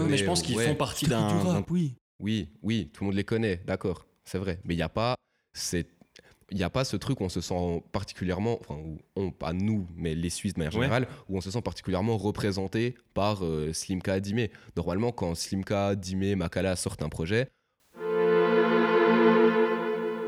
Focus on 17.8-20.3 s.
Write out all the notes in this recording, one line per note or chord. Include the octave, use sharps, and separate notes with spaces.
F3 A#3 F4 A4 B4